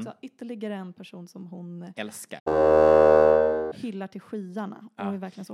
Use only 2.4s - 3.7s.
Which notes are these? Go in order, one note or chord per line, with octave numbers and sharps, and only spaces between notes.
D#2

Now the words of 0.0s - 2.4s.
Också ytterligare en person som hon Älskar.